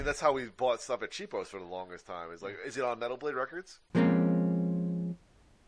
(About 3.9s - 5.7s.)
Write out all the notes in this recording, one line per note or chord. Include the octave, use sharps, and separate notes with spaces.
F3 G#3 A#3 C4 C#4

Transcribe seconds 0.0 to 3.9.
that's how we bought stuff at Cheapos for the longest time. It's like, is it on Metal Blade Records?